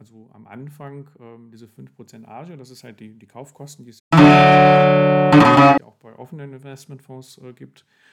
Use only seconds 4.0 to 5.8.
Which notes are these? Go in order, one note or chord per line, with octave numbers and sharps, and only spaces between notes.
E3
D3 F#3
D3
A2
B2
C#3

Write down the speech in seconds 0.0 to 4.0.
Also am Anfang ähm, diese 5% Arge, das ist halt die, die Kaufkosten, die es